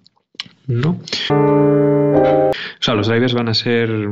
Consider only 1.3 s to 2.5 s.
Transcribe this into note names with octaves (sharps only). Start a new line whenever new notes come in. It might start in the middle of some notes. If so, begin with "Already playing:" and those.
Already playing: D3 G#3 D4
C4 D#4 G4